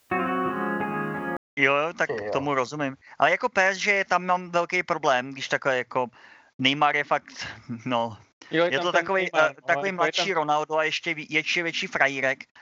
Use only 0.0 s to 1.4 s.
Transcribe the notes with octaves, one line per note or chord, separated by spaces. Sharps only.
F#3 C4 F#4
F4
F#4
F3 G#3 C#4
D#3 G#3 A#3 C#4 G#4
F3 A#3 C#4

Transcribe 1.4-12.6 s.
Jo, tak jo. tomu rozumím. Ale jako PSG tam mám velký problém, když takhle jako Neymar je fakt, no, jo, je, je to takový, Neymar, uh, takový mladší tam... Ronaldo a ještě, ještě větší frajírek,